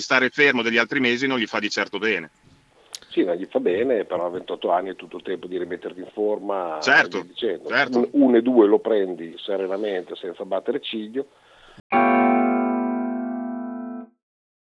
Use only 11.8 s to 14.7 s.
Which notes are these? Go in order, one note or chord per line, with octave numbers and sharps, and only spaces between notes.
A3 B3 F4 G4 C#5 G5